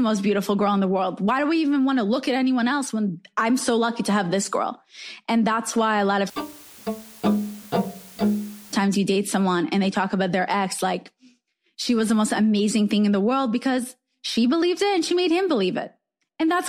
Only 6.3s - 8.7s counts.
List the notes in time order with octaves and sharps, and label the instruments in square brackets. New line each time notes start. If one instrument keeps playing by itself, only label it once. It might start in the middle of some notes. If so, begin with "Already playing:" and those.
[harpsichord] D4 D#4 G4 C#6
A3
F2 G#2 E4 G4 D#6
C#3 E3 F#3 G3 A#3
A#2 G#3 E5